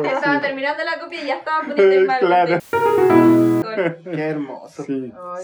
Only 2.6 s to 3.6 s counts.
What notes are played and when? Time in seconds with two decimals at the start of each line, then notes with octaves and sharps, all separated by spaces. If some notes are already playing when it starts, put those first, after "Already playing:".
2.73 A#4
2.86 G#4
2.98 F#4
3.10 B2 G#3 B3 E4